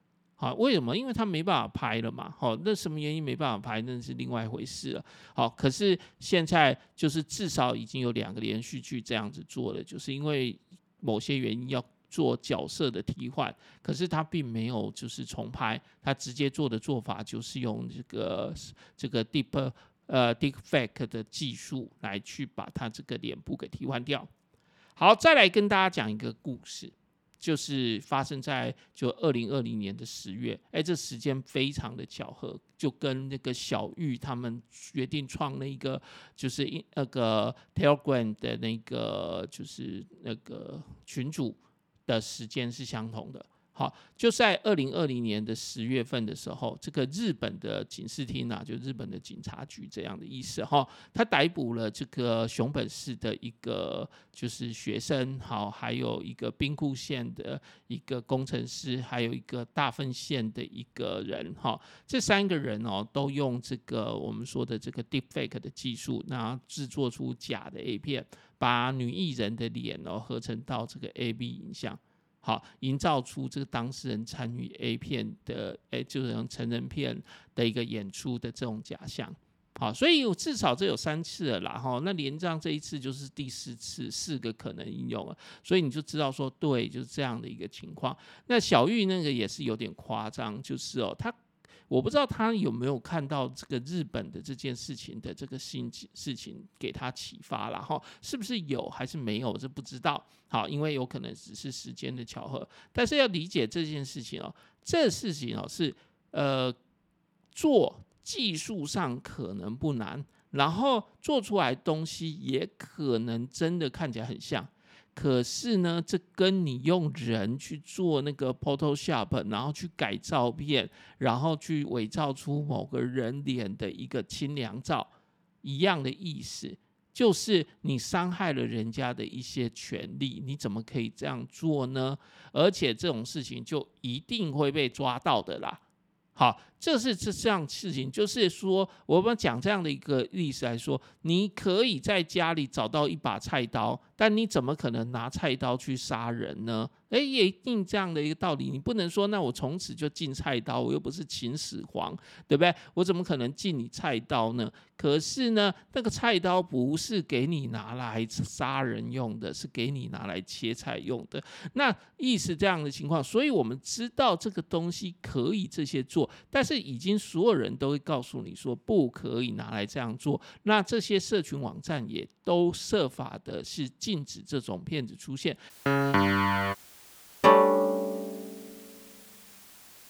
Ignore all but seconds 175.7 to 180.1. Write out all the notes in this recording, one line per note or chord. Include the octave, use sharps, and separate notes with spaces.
C#3
G2
G3 A3 C#4 D4